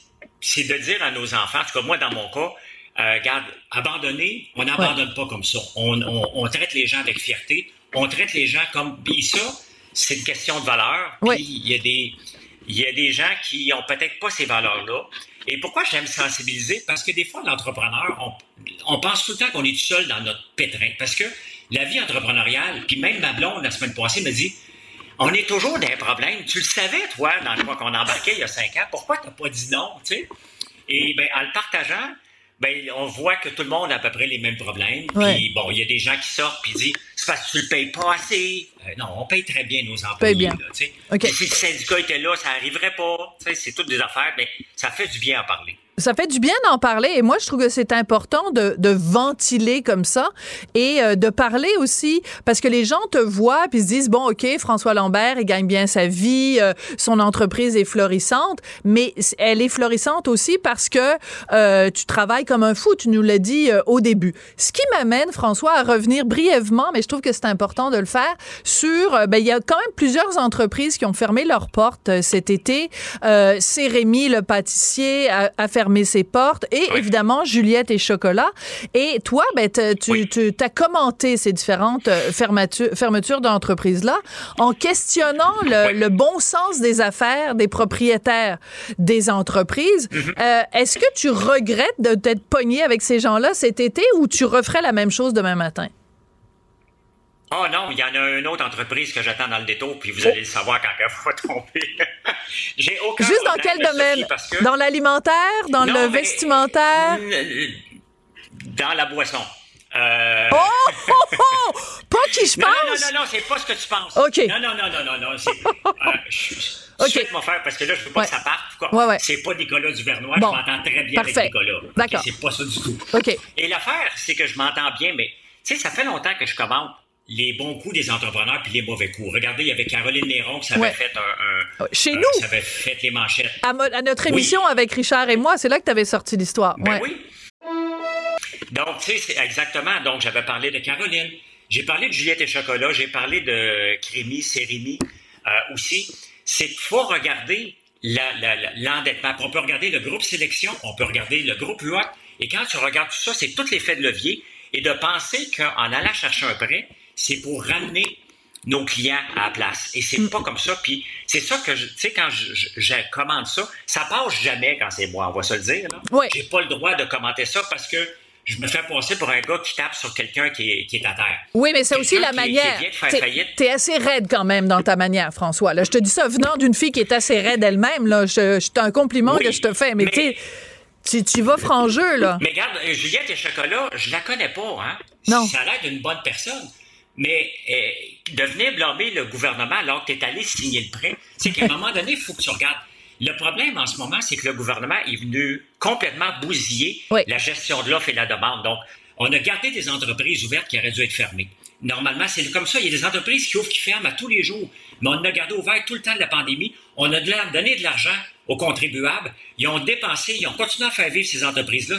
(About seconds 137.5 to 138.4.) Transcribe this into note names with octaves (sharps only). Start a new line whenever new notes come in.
E4
E5